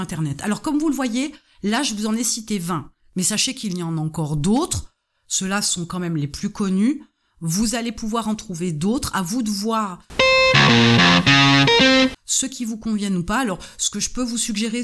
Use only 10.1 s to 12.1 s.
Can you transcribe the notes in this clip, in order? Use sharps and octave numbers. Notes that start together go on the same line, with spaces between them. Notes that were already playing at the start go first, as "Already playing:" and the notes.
C5
C#2
A#2
F2
C#3
A#4
C4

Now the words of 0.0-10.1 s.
Internet. Alors comme vous le voyez, là je vous en ai cité 20, mais sachez qu'il y en a encore d'autres. Ceux-là sont quand même les plus connus. Vous allez pouvoir en trouver d'autres. À vous de voir